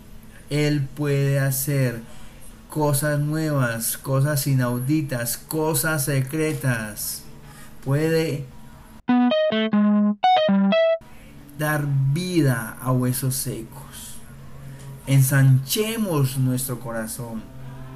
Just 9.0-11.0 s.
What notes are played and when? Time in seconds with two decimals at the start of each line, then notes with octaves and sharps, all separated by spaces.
9.09 B3
9.31 D#5
9.52 A3
9.73 G#3
10.24 F#5
10.37 D#5
10.49 G3
10.72 E5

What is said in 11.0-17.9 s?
dar vida a huesos secos. Ensanchemos nuestro corazón